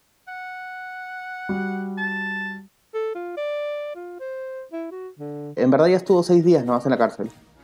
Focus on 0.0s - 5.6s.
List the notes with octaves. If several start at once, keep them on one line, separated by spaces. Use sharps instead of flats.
F#5
G3 F#4
A5
A4
F4
D5
F4
C5
E4
F#4
D3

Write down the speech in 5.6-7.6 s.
En verdad ya estuvo seis días nomás en la cárcel.